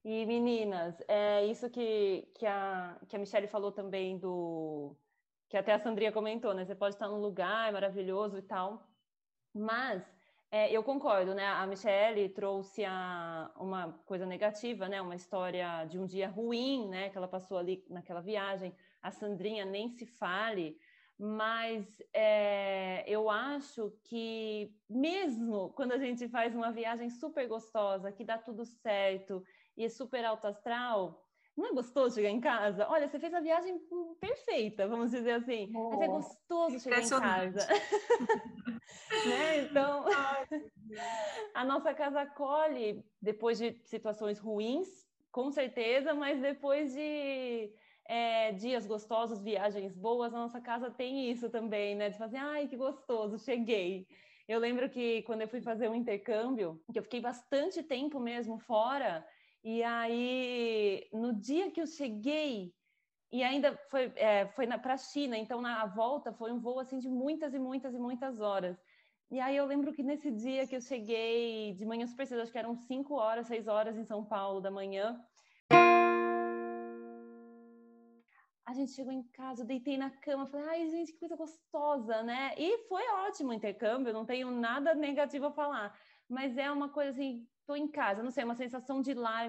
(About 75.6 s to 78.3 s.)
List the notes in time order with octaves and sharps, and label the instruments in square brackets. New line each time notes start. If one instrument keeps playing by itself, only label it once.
[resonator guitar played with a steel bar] A#3 F4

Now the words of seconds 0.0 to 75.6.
E meninas, é isso que, que, a, que a Michelle falou também do. Que até a Sandrinha comentou, né? Você pode estar num lugar é maravilhoso e tal. Mas é, eu concordo, né? A Michelle trouxe a, uma coisa negativa, né? Uma história de um dia ruim, né? Que ela passou ali naquela viagem. A Sandrinha nem se fale, mas é, eu acho que mesmo quando a gente faz uma viagem super gostosa, que dá tudo certo e é super alto astral, não é gostoso chegar em casa? Olha, você fez a viagem perfeita, vamos dizer assim. Oh, mas é gostoso chegar em casa. né? Então, a nossa casa acolhe depois de situações ruins, com certeza, mas depois de é, dias gostosos, viagens boas, a nossa casa tem isso também, né? De fazer, ai, que gostoso, cheguei. Eu lembro que quando eu fui fazer um intercâmbio, que eu fiquei bastante tempo mesmo fora, e aí no dia que eu cheguei, e ainda foi, é, foi para a China, então na volta foi um voo assim de muitas e muitas e muitas horas. E aí eu lembro que nesse dia que eu cheguei de manhã super cedo, acho que eram 5 horas, 6 horas em São Paulo da manhã,